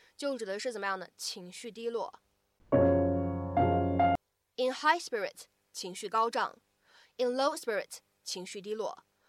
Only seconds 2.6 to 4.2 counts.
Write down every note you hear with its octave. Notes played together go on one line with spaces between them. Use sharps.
F#2 C#3 F3 C#5
F#2 C#3 F3 F5
F5